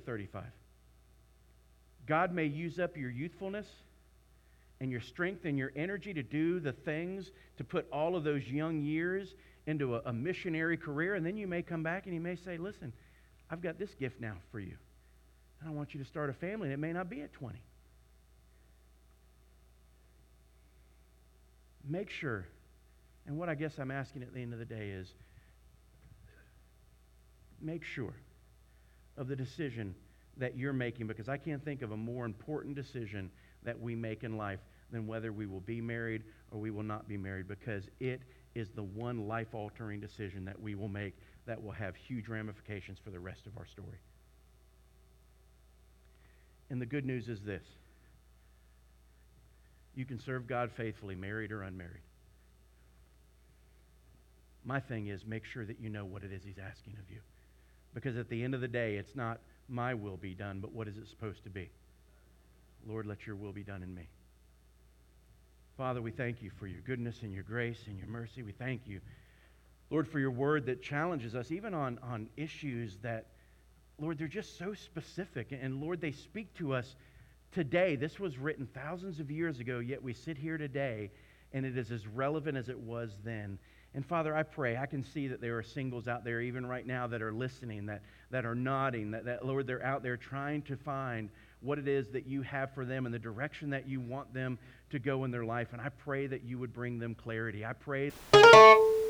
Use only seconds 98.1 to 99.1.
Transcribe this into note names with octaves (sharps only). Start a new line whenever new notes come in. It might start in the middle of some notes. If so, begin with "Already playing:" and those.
G#4
A#4
A3